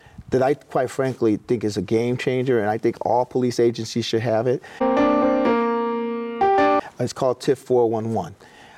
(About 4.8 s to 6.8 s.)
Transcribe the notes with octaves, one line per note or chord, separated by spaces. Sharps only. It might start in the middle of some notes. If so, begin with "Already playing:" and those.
Already playing: A#3 C4
D4
C4
A#3
G4
D4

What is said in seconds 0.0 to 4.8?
that I quite frankly think is a game changer, and I think all police agencies should have it.